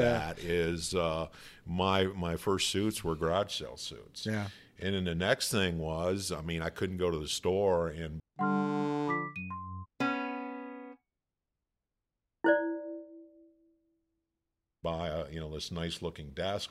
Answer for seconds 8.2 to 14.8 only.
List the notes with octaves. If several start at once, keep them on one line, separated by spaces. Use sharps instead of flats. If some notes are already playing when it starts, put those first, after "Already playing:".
D3 G3 F#5 C6 F6
F3 B5 D6 B6
F#2 D#7
C6
B3 C#4
E4 C5 D5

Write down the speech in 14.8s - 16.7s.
buy a, you know this nice looking desk.